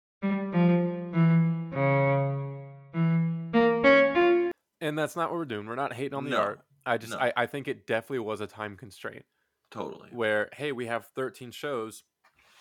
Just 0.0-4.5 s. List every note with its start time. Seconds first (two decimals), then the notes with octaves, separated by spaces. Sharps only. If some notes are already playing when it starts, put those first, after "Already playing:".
0.22 G3
0.52 F3
1.13 E3
1.73 C#3
2.94 E3
3.53 A#3
3.83 C#4
4.14 F4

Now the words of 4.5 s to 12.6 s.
And that's not what we're doing. We're not hating on the No. art. I just No. I, I think it definitely was a time constraint Totally. where, hey, we have 13 shows,